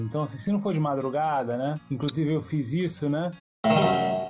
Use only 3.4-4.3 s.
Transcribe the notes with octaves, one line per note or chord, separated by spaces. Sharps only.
A2
D#3
G3
F#2